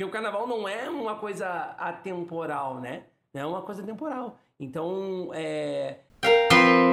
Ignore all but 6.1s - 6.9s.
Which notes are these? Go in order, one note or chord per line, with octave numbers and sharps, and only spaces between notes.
A#4 F5 G5
F3 C4 B4 C6